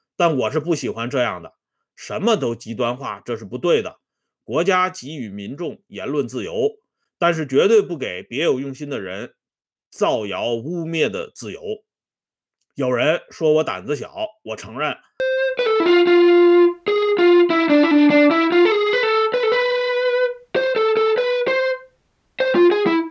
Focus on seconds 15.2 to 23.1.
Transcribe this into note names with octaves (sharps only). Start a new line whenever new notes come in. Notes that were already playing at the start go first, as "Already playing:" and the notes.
Already playing: C5
B4
A4
E4
F4
F4
G#4
F4
E4
D4
E4
D4
D4
E4
F4
A4
G#4
B4
A4
B4
A4
B4
C5
A4
A4
B4
C5
C5
F4
G#4
E4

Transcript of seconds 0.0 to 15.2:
但我是不喜欢这样的，什么都极端化，这是不对的。国家给予民众言论自由，但是绝对不给别有用心的人造谣污蔑的自由。有人说我胆子小，我承认，